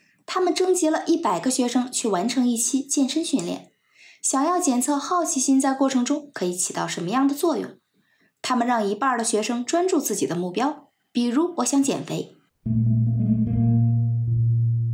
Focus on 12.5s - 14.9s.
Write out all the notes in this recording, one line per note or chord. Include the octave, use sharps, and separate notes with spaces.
A#2 A3
A3
A#3
G#3
A3
A#2 A#3
A#2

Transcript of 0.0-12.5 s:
他们征集了一百个学生去完成一期健身训练，想要检测好奇心在过程中可以起到什么样的作用。他们让一半的学生专注自己的目标，比如我想减肥。